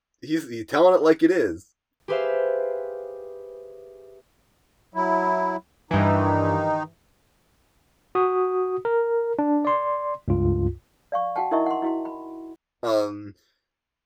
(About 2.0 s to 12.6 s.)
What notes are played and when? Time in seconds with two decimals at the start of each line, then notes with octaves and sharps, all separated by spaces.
2.08 G4 G#4 B4 C5 E5 F5
4.94 F#3 E4
5.91 G2 D#3 E3 D#4
8.15 F#4 D#6
8.85 A#4
9.39 D4
9.65 D5 C6
10.28 C#2 G2 F4
11.12 D5 F5 C#6
11.36 F#4 F#5 G5 A5
11.51 D#4 E4 A#4 D#5 E5 C#6
11.66 F#5 C6
11.82 E4 F#4 C6
12.05 B5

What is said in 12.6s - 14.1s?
Um,